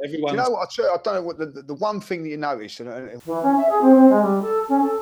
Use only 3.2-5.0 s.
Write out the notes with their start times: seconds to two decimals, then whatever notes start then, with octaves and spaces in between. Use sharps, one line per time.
3.25 E3
3.42 C#4
3.57 E5
3.69 G#4
3.81 C4
3.96 C4
4.09 G#3
4.22 G3
4.42 A4
4.69 C#4
4.82 A4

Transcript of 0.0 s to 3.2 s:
Yeah, you know what? I, tell you, I don't know what the, the one thing that you noticed, and